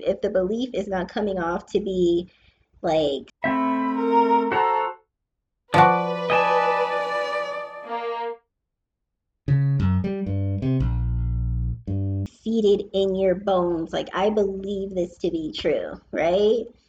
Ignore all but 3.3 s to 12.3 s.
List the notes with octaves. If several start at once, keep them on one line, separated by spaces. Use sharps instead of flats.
A3 C4 E5 B5
A#4
F#4 A4 C5 A#5
F3 F#4 B4 D5 D6
D5 D#5 G#5 A5
A#3
C#3
F#2
G3
G2
C3
A#1
G2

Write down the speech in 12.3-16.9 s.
seated in your bones like i believe this to be true right